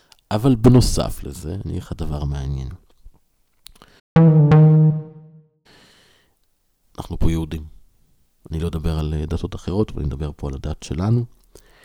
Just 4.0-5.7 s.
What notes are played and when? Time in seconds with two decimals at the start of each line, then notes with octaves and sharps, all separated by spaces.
4.16 E3
4.28 D#3
4.39 D3
4.51 D#3